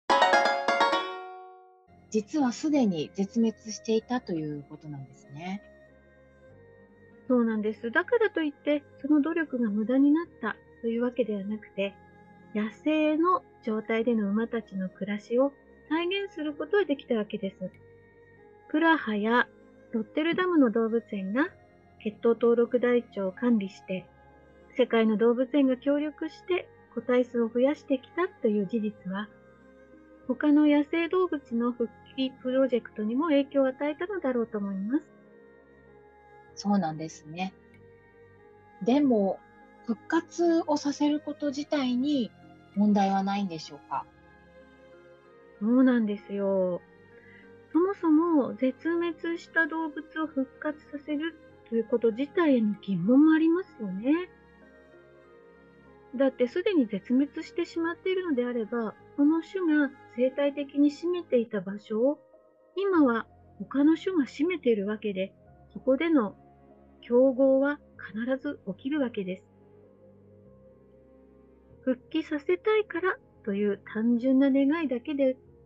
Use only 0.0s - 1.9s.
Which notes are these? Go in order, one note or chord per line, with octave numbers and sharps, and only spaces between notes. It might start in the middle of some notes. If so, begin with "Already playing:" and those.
F#3 C#4 G#5 B5
F#5 A#5
F5 G#5
F5 G#5
C#5 F5
A#4 C#5
F#4 A#4